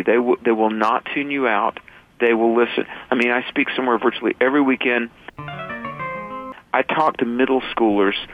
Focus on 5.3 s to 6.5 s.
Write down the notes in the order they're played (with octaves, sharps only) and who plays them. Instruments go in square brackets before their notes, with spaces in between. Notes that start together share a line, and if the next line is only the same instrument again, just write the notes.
[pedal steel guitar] D3
F5
F#3
E5
A#3 D5
D3 C#5
F3 C5
G#3
C4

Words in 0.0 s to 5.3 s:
They will, they will not tune you out. They will listen. I mean, I speak somewhere virtually every weekend.